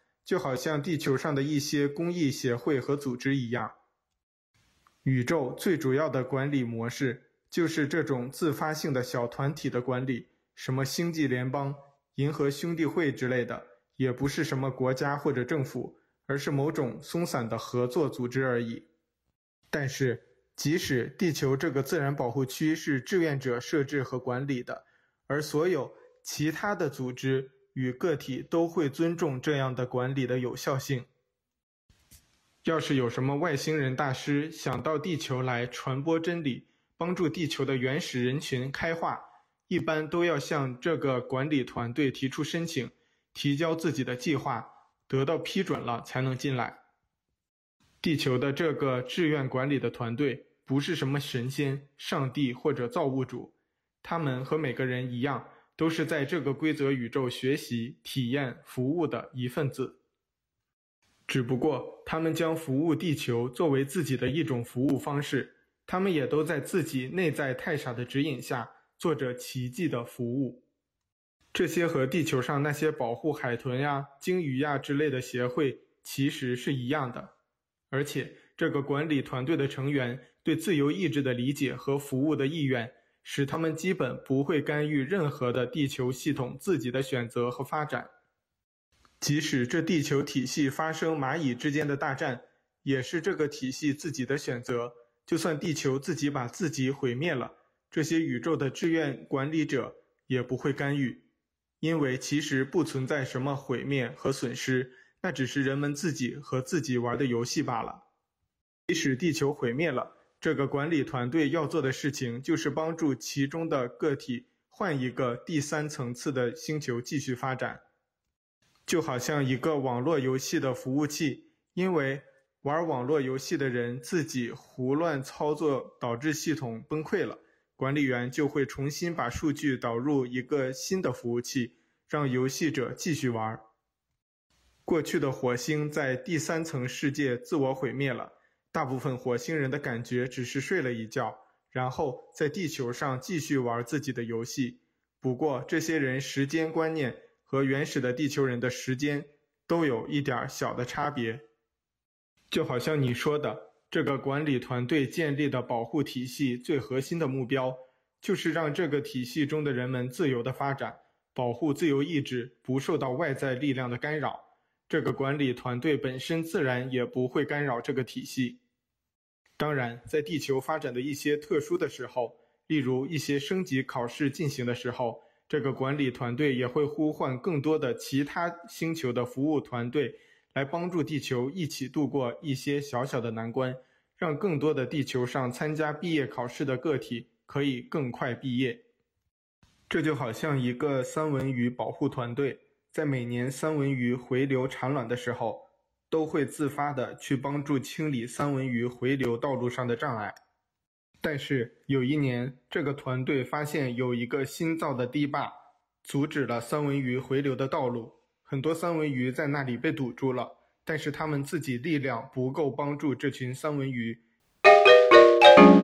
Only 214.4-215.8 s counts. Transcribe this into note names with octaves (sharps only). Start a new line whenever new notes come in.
G4 G#4 D#5 F5 G5
G4 B4 D#5
F4 G4 A#4 D5 D#5
C5 D5 F#5 G#5
F#3 G#3 C#4 D4 F4 G#4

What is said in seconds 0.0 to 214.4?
就好像地球上的一些公益协会和组织一样，宇宙最主要的管理模式就是这种自发性的小团体的管理，什么星际联邦、银河兄弟会之类的，也不是什么国家或者政府，而是某种松散的合作组织而已。但是，即使地球这个自然保护区是志愿者设置和管理的，而所有其他的组织，与个体都会尊重这样的管理的有效性。要是有什么外星人大师想到地球来传播真理，帮助地球的原始人群开化，一般都要向这个管理团队提出申请，提交自己的计划，得到批准了才能进来。地球的这个志愿管理的团队不是什么神仙、上帝或者造物主，他们和每个人一样。都是在这个规则宇宙学习、体验、服务的一份子。只不过，他们将服务地球作为自己的一种服务方式，他们也都在自己内在太傻的指引下，做着奇迹的服务。这些和地球上那些保护海豚呀、鲸鱼呀之类的协会其实是一样的。而且，这个管理团队的成员对自由意志的理解和服务的意愿。使他们基本不会干预任何的地球系统自己的选择和发展，即使这地球体系发生蚂蚁之间的大战，也是这个体系自己的选择。就算地球自己把自己毁灭了，这些宇宙的志愿管理者也不会干预，因为其实不存在什么毁灭和损失，那只是人们自己和自己玩的游戏罢了。即使地球毁灭了。这个管理团队要做的事情，就是帮助其中的个体换一个第三层次的星球继续发展，就好像一个网络游戏的服务器。因为玩网络游戏的人自己胡乱操作，导致系统崩溃了，管理员就会重新把数据导入一个新的服务器，让游戏者继续玩。过去的火星在第三层世界自我毁灭了。大部分火星人的感觉只是睡了一觉，然后在地球上继续玩自己的游戏。不过，这些人时间观念和原始的地球人的时间都有一点小的差别。就好像你说的，这个管理团队建立的保护体系最核心的目标，就是让这个体系中的人们自由的发展，保护自由意志不受到外在力量的干扰。这个管理团队本身自然也不会干扰这个体系。当然，在地球发展的一些特殊的时候，例如一些升级考试进行的时候，这个管理团队也会呼唤更多的其他星球的服务团队来帮助地球一起度过一些小小的难关，让更多的地球上参加毕业考试的个体可以更快毕业。这就好像一个三文鱼保护团队。在每年三文鱼回流产卵的时候，都会自发地去帮助清理三文鱼回流道路上的障碍。但是有一年，这个团队发现有一个新造的堤坝，阻止了三文鱼回流的道路，很多三文鱼在那里被堵住了，但是他们自己力量不够帮助这群三文鱼，